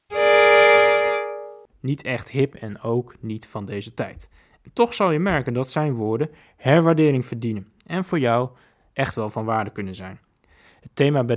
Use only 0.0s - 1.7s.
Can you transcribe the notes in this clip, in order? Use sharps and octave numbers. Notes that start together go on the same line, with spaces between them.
G#4 A#4 D5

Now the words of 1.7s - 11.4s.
niet echt hip en ook niet van deze tijd. Toch zal je merken dat zijn woorden herwaardering verdienen en voor jou echt wel van waarde kunnen zijn. Het thema bij